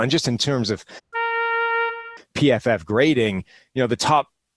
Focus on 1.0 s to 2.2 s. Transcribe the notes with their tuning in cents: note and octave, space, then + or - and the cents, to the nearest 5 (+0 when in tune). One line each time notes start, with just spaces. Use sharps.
A#4 -15